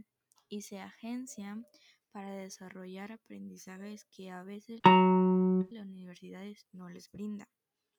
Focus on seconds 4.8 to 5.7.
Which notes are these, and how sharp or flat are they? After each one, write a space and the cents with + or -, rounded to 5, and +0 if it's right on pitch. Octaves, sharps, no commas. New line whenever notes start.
F#3 +0 A#5 -5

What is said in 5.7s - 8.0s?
las universidades no les brindan.